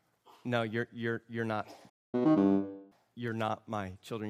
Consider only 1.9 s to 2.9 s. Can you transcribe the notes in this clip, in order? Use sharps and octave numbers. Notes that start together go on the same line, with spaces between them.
B2
D#3
G2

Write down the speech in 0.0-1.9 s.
no, you're, you're, you're, not,